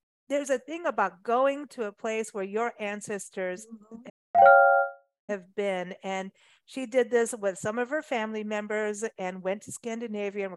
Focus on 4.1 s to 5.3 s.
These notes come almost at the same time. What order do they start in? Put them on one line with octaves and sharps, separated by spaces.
F5 G5 C#5 F6